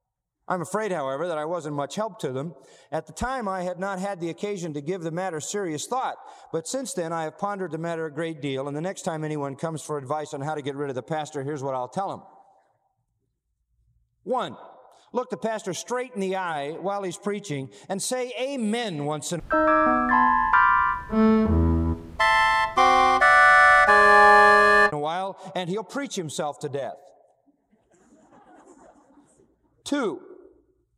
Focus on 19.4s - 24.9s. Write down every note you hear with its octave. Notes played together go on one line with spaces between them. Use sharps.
D#4 D#5 E6 G6
D6 E6 G#6
B3
A5 B5 C6 G#6 A6
B5 C6 D6 F6 G6 A6
A3
E2
E5 A5 C6
C4 F#4 C6 D6
D5 E5 F#5
G#3 D5 G#5